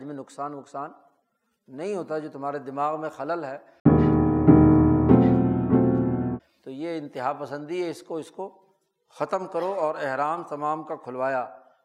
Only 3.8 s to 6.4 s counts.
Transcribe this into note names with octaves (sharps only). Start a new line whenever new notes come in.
E1 D#2 D#3
E1 D#2 D#3
B2 F#3 A3 C4 F4
B2 F#3 A3 C4 F4